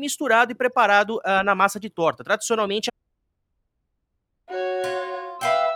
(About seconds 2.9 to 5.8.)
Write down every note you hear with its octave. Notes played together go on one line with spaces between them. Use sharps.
F#4 C#5
F4
B4 E5 F5 G5 E6